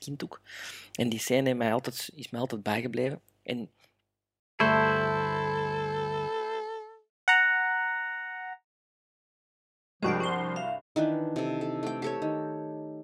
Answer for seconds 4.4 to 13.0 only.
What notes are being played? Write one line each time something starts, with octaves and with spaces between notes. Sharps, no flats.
D2 G2 A3 E4 A4 C5
F#5 A#5
C2 G2 F3 G#3 F#4 C5 G5
F#4 C6
E5 F5
D#3 E3 D4 B4
C3 A4
A4
A3 G5
G4 A4 C#5
D#3